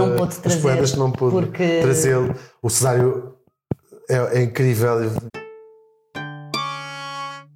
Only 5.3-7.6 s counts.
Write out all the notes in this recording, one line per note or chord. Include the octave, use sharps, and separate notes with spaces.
A4
D3 G5
C#4 C#6 D6